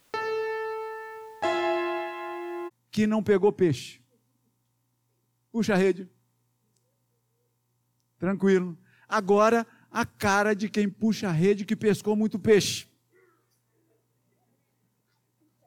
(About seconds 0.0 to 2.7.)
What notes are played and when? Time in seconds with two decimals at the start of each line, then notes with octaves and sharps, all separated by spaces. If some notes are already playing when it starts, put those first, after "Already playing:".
0.14 A4
1.42 F4 E5 G#5